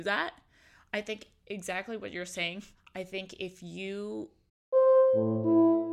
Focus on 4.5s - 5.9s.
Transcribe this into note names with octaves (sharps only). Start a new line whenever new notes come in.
C5
A2
E4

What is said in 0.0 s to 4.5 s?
that. I think exactly what you're saying. I think if you